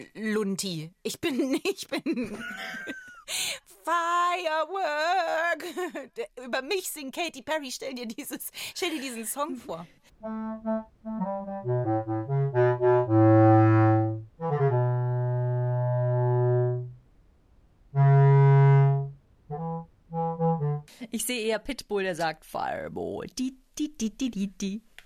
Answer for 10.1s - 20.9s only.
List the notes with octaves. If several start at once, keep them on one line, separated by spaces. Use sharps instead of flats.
A3
A3
A3
F#3
G3
G3
B2
A2
A2
C#3
B2
B2
A2
E3
D3
C#3
B2
C#3
D3
E3
E3
E3
D3